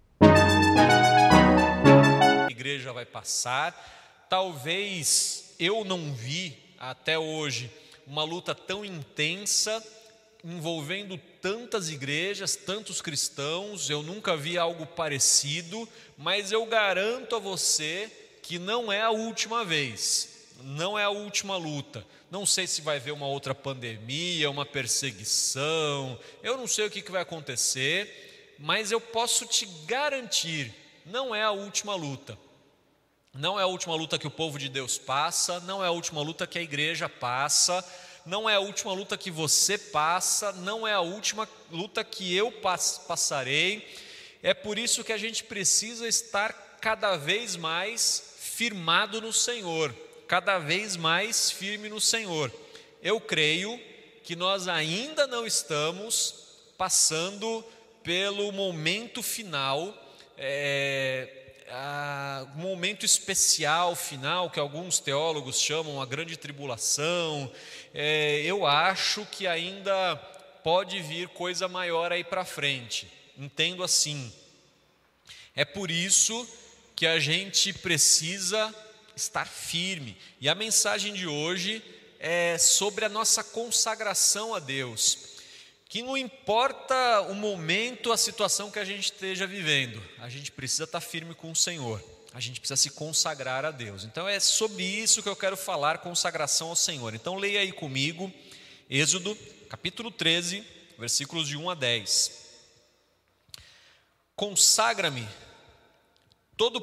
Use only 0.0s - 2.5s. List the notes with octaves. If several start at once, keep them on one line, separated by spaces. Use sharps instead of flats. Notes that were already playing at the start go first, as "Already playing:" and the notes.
F#2 D#3 G#3 D#4
A5
A5
A5
B2 G#3 D#4 G#5
F#5
F#5
G#5
D#2 D#3 F#3 B3 D#4 B5
A5
C#3 G#3 C#4 E4 A5
A5
F#5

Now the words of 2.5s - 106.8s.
igreja vai passar. Talvez eu não vi até hoje uma luta tão intensa envolvendo tantas igrejas, tantos cristãos, eu nunca vi algo parecido, mas eu garanto a você que não é a última vez, não é a última luta. Não sei se vai haver uma outra pandemia, uma perseguição, eu não sei o que, vai acontecer, mas eu posso te garantir, não é a última luta. Não é a última luta que o povo de Deus passa, não é a última luta que a igreja passa, não é a última luta que você passa, não é a última luta que eu passarei. É por isso que a gente precisa estar cada vez mais firmado no Senhor, cada vez mais firme no Senhor. Eu creio que nós ainda não estamos passando pelo momento final, é, a, momento especial final, que alguns teólogos chamam a grande tribulação. É, eu acho que ainda pode vir coisa maior aí para frente. Entendo assim. É por isso que a gente precisa estar firme. E a mensagem de hoje é sobre a nossa consagração a Deus. Que não importa o momento, a situação que a gente esteja vivendo, a gente precisa estar firme com o Senhor, a gente precisa se consagrar a Deus. Então é sobre isso que eu quero falar, consagração ao Senhor. Então leia aí comigo, Êxodo, capítulo 13, versículos de 1 a 10. Consagra-me todo